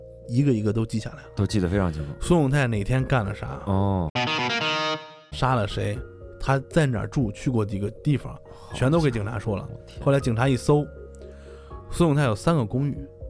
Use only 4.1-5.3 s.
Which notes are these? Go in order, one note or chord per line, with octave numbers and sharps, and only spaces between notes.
B2
D#3
B2
A#3
D#3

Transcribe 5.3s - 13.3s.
杀了谁，他在哪儿住，去过几个地方，全都给警察说了。后来警察一搜，孙永泰有三个公寓，